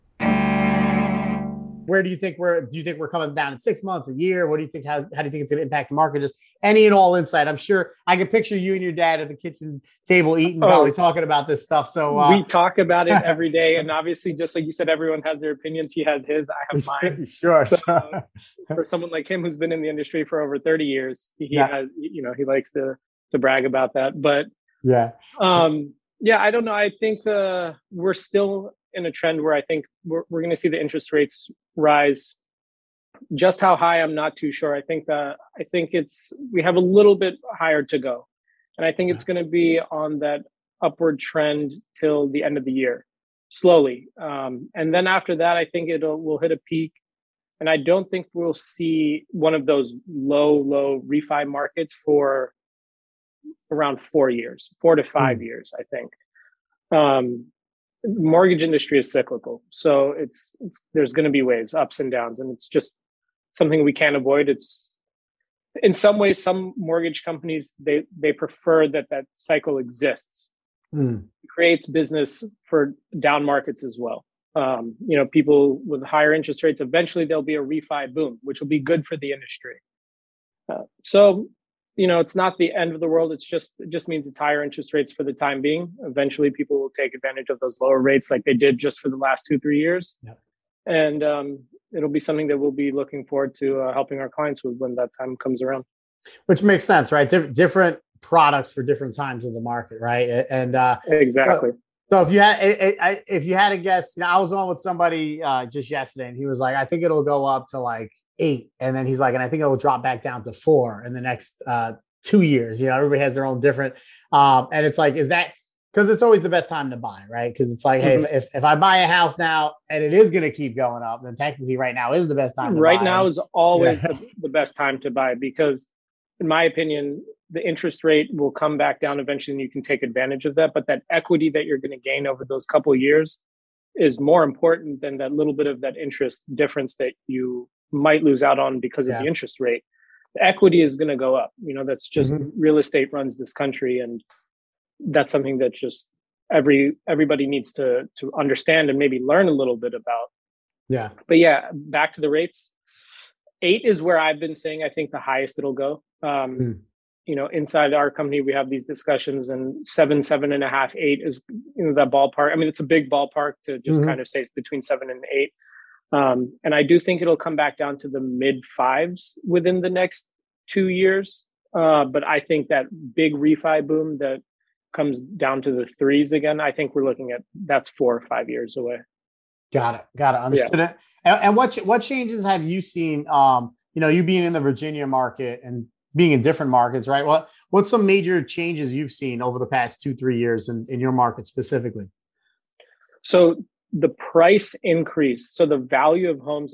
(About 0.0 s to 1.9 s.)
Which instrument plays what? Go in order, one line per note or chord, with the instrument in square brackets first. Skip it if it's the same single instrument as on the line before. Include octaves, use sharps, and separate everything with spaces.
[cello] D2 G3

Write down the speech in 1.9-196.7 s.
where do you think we're? Do you think we're coming down in six months, a year? What do you think? How, how do you think it's going to impact the market? Just any and all insight. I'm sure I can picture you and your dad at the kitchen table eating, oh, probably talking about this stuff. So uh, we talk about it every day, and obviously, just like you said, everyone has their opinions. He has his, I have mine. sure. So, for someone like him who's been in the industry for over 30 years, he yeah. has, you know, he likes to to brag about that. But yeah, um, yeah, I don't know. I think uh, we're still in a trend where I think we're we're going to see the interest rates rise. Just how high i'm not too sure. I think that i think it's we have a little bit higher to go. And i think it's going to be on that upward trend till the end of the year slowly. Um, and then after that i think it'll will hit a peak and i don't think we'll see one of those low low refi markets for around four years four to five mm. years i think um, mortgage industry is cyclical so it's, it's there's going to be waves ups and downs and it's just something we can't avoid. It's in some ways, some mortgage companies they they prefer that that cycle exists. Mm. It creates business for down markets as well. Um, you know, people with higher interest rates, eventually there'll be a refi boom, which will be good for the industry. Uh, so, you know, it's not the end of the world. It's just it just means it's higher interest rates for the time being. Eventually, people will take advantage of those lower rates, like they did just for the last two three years. Yeah. And um, it'll be something that we'll be looking forward to uh, helping our clients with when that time comes around. Which makes sense, right? Dif- different products for different times of the market, right? And uh, exactly. So, so if you had if you had a guess, you know, I was on with somebody uh, just yesterday, and he was like, "I think it'll go up to like eight, and then he's like, and I think it will drop back down to four in the next uh, two years." You know, everybody has their own different, um, and it's like, is that because it's always the best time to buy, right? Because it's like, mm-hmm. hey, if, if I buy a house now and it is going to keep going up, then technically right now is the best time. right buy. now is always yeah. the, the, best time to buy because, in my opinion, the interest rate will come back down eventually, and you can take advantage of that. But that equity that you're going to gain over those couple years is more important than that little bit of that interest difference that you might lose out on because yeah. of the interest rate. The equity is going to go up. You know, that's just mm-hmm. real estate runs this country, and that's something that just every everybody needs to to understand and maybe learn a little bit about yeah but yeah back to the rates eight is where i've been saying i think the highest it'll go um mm. You know, inside our company, we have these discussions, and seven, seven and a half, eight is you know that ballpark. I mean, it's a big ballpark to just mm-hmm. kind of say it's between seven and eight. Um, and I do think it'll come back down to the mid fives within the next two years. Uh, but I think that big refi boom that comes down to the threes again, I think we're looking at that's four or five years away. Got it. Got it. Understood yeah. it. And, and, what what changes have you seen? Um, you know, you being in the Virginia market and being in different markets, right? What what's some major changes you've seen over the past two three years in, in your market specifically? So the price increase, so the value of homes